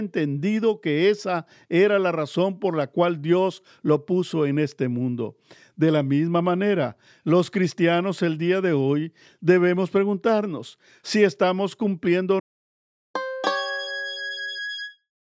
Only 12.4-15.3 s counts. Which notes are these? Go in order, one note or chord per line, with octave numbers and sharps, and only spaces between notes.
C5
G4 C#5 G#6